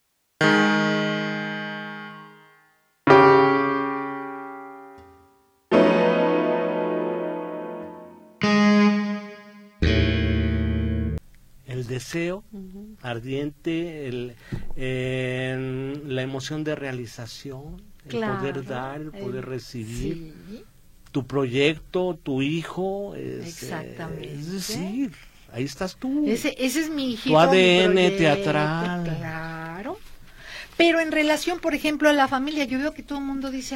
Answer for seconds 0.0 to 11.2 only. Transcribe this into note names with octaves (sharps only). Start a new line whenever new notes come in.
D#3 G#3
C#3 G4
F3 F#3 A3 B3 C#4 D#4
G#3
D#2 A2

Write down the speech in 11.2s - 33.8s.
el deseo ardiente, el, la emoción de realización, el poder dar, el poder recibir. Tu proyecto, tu hijo. Exactamente. Es decir, ahí estás tú. Ese, ese es mi Tu ADN teatral. Claro. Pero en relación, por ejemplo, a la familia, yo veo que todo el mundo dice